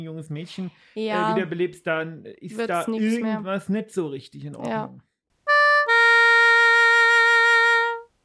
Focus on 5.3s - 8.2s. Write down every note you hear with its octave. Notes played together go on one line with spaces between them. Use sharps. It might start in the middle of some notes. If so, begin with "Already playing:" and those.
D5
A#4